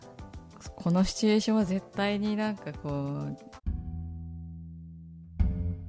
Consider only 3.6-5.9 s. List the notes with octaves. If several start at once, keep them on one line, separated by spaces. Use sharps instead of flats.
E2
F2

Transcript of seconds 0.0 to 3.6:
このシチュエーションは絶対になんかこう